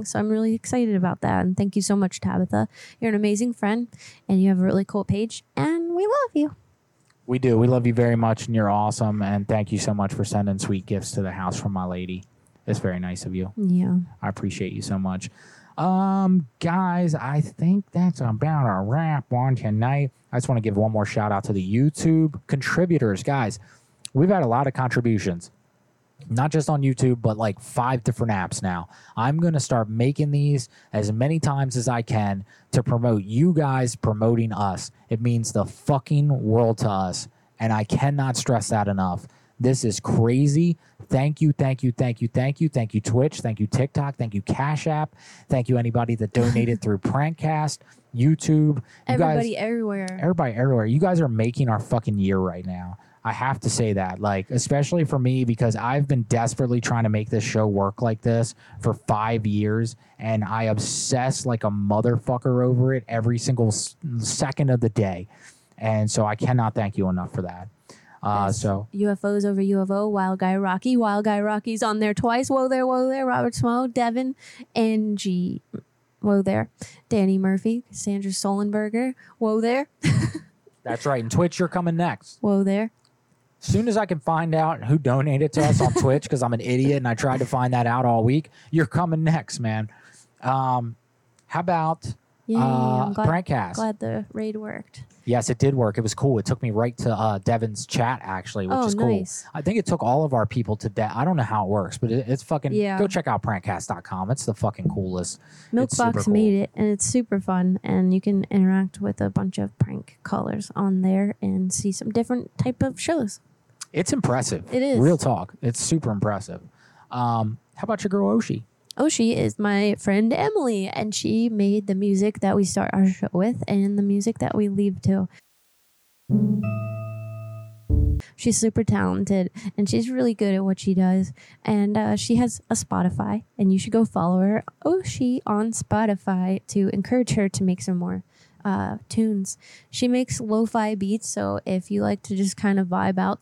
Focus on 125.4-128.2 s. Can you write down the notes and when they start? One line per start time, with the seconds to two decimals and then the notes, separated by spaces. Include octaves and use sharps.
126.29 C3 F#3 G#3 A3
126.63 A2 E5 D#6 E7
127.89 G#1 D2 G#2 D3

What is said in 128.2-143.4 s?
She's super talented and she's really good at what she does. And uh, she has a Spotify, and you should go follow her, Oshi, on Spotify, to encourage her to make some more uh, tunes. She makes lo fi beats, so if you like to just kind of vibe out